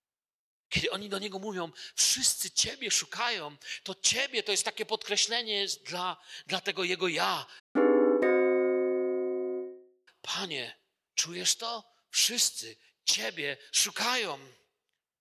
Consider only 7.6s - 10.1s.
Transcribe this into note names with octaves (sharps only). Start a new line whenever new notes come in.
C4 D4 D#4 G4 G#4 B4
C4 F#4 C5 D#5 A#6 C#7